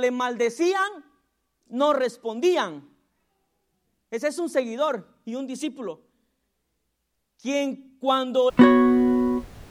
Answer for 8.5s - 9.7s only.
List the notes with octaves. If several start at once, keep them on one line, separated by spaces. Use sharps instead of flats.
B3 F#4 C#5